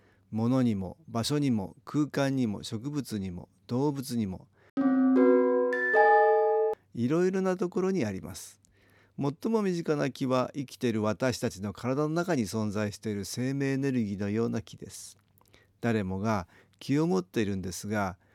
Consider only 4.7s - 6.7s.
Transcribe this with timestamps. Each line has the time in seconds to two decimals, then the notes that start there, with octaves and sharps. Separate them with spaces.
4.77 C4 C#4
5.16 F#4 B4
5.73 A6
5.94 A4 D#5 G#5